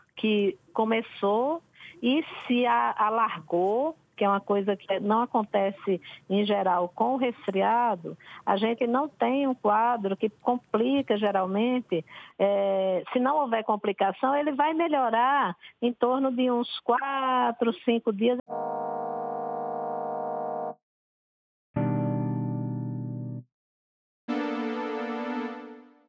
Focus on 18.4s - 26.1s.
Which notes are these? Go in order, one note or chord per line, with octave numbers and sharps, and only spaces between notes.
D#3 G#3 A#3 B3
B2 D#3 G3 D4
A#3 B3 D4 A4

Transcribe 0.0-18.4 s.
que começou e se alargou que é uma coisa que não acontece em geral com o resfriado, a gente não tem um quadro que complica geralmente. É, se não houver complicação, ele vai melhorar em torno de uns quatro, cinco dias